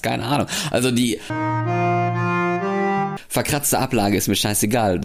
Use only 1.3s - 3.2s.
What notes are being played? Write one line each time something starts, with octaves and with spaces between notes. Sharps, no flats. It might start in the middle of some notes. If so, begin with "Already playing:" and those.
Already playing: A#2 D#3 D#4
F3 F4
F3 F4
G3 G4
D#3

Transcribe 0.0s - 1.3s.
Keine Ahnung. Also die